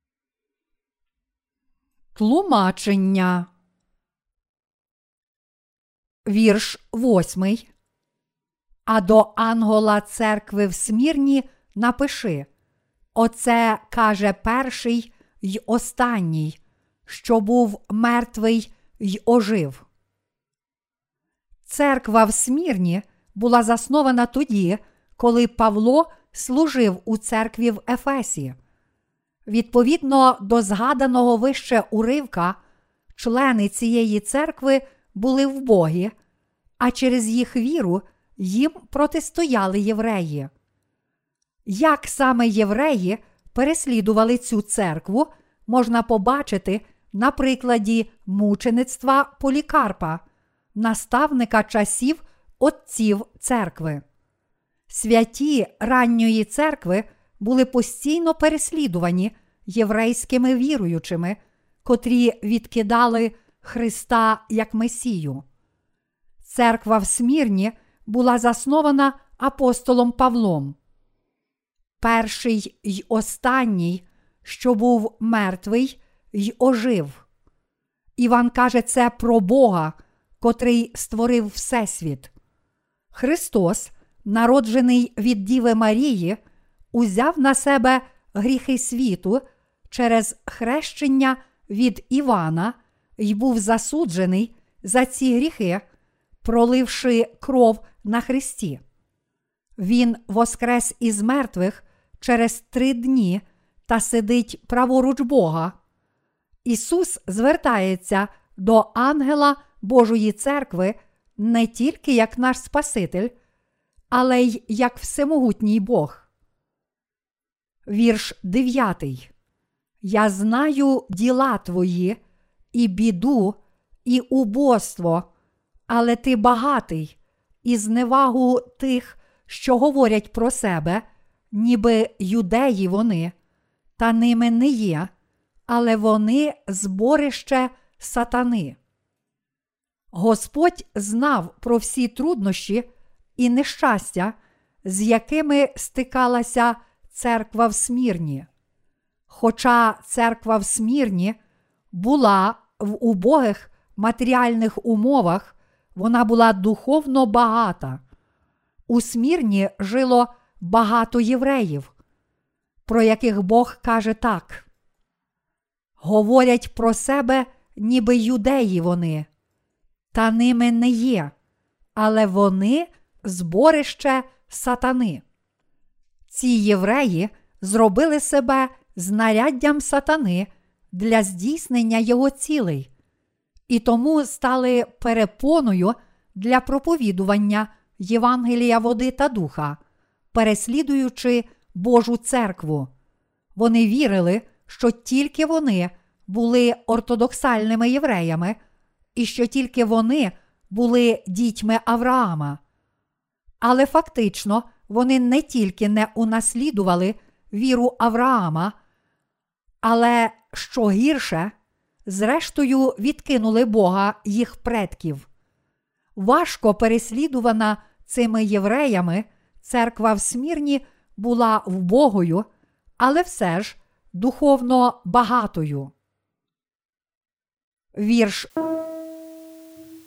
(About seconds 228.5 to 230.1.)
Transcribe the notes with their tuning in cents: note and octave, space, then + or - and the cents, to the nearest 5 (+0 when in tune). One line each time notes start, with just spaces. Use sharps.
E4 -40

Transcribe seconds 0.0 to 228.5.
Тлумачення. Вірш восьмий. А до ангола церкви в Смірні напиши Оце каже перший й останній, що був мертвий й ожив. Церква в Смірні була заснована тоді, коли Павло служив у церкві в Ефесі. Відповідно до згаданого вище уривка, члени цієї церкви були вбогі, а через їх віру їм протистояли євреї. Як саме євреї переслідували цю церкву, можна побачити на прикладі мучеництва Полікарпа, наставника часів отців церкви. Святі ранньої церкви були постійно переслідувані єврейськими віруючими, котрі відкидали Христа як Месію. Церква в Смірні була заснована апостолом Павлом. Перший й останній, що був мертвий й ожив. Іван каже це про Бога, котрий створив Всесвіт. Христос, народжений від Діви Марії, узяв на себе гріхи світу через хрещення від Івана й був засуджений за ці гріхи, проливши кров на Христі. Він воскрес із мертвих через три дні та сидить праворуч Бога. Ісус звертається до ангела Божої церкви не тільки як наш Спаситель, але й як всемогутній Бог. Вірш 9. Я знаю діла твої, і біду, і убоство, але ти багатий, і зневагу тих, що говорять про себе, ніби юдеї вони, та ними не є, але вони зборище сатани. Господь знав про всі труднощі і нещастя, з якими стикалася церква в Смірні. Хоча церква в Смірні була в убогих матеріальних умовах, вона була духовно багата. У Смірні жило багато євреїв, про яких Бог каже так. Говорять про себе, ніби юдеї вони, та ними не є, але вони зборище сатани. Ці євреї зробили себе знаряддям сатани для здійснення його цілей, і тому стали перепоною для проповідування Євангелія води та духа, переслідуючи Божу церкву. Вони вірили, що тільки вони були ортодоксальними євреями, і що тільки вони були дітьми Авраама. Але фактично вони не тільки не унаслідували віру Авраама, але що гірше, зрештою відкинули Бога їх предків. Важко переслідувана цими євреями, церква в Смірні була вбогою, але все ж духовно багатою. Вірш